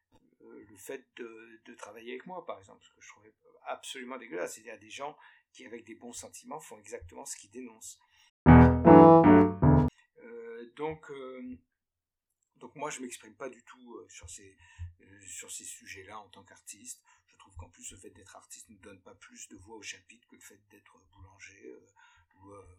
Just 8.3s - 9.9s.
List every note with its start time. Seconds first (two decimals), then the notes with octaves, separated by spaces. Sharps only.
8.46 E1 E2 B2
8.85 G2 E3 F#3 A3
9.24 G2 F#3 A3
9.62 E1 D2 D3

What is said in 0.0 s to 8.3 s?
le fait de, de, travailler avec moi, par exemple, ce que je trouvais absolument dégueulasse. C'est-à-dire des gens qui, avec des bons sentiments, font exactement ce qu'ils dénoncent.